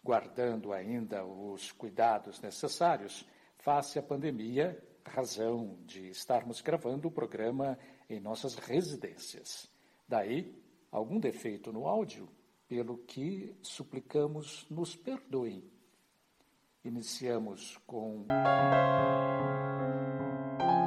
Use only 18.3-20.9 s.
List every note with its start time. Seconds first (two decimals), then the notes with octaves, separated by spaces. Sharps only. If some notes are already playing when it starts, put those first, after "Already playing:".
Already playing: C#3 E5 G5
18.45 C#5 F5
18.59 C#3
18.72 C5 E5
18.98 C#3
19.39 C#3
19.79 C4
20.19 C#3
20.60 F3 G5
20.68 G#5